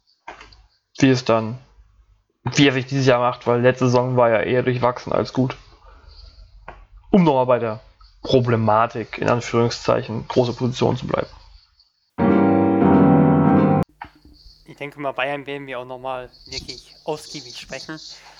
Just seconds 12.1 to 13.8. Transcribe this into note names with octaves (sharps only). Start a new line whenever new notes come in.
G#2 E3 G3 A#3 C#4
F#1 F#2 D#3 G3 B3
G#2 D#3 G3 C4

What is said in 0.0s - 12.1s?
wie es dann, wie er sich dieses Jahr macht, weil letzte Saison war ja eher durchwachsen als gut um nochmal bei der Problematik, in Anführungszeichen, große Position zu bleiben.